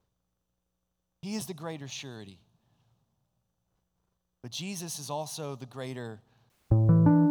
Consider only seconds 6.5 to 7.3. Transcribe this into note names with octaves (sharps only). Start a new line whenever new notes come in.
A2
E3
D4